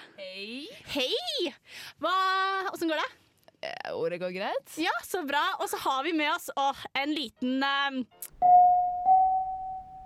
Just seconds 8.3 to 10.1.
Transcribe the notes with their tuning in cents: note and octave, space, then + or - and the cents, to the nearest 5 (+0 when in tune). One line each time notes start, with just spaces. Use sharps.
F#5 -45
F#5 +35